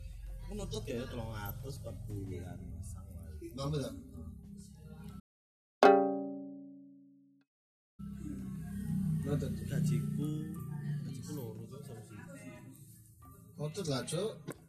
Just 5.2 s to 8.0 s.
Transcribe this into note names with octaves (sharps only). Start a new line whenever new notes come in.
C#3 G3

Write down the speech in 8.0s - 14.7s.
nonton gajiku. Gajiku loro tuh sama sih nonton lah cok